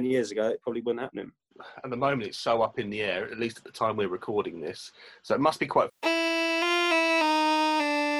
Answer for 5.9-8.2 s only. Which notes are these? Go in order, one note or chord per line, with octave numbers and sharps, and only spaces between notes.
E4
F4
E4
D#4
D4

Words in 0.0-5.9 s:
years ago, it probably wouldn't happen. At the moment, it's so up in the air. At least at the time we're recording this, so it must be quite